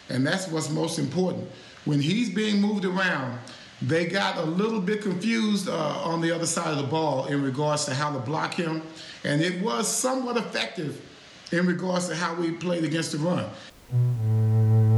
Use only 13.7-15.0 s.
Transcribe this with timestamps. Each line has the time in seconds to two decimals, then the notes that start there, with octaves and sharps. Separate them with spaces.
13.90 B2
14.19 A2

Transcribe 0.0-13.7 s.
And that's what's most important. When he's being moved around, they got a little bit confused uh, on the other side of the ball in regards to how to block him. And it was somewhat effective in regards to how we played against the run.